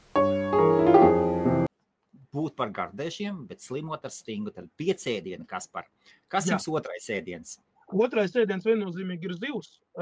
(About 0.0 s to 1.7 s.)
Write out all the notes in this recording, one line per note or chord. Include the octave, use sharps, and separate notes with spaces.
G2 C#5
G#4
E3 A#4
E4
F4
G4
F2 G#4
C3 E3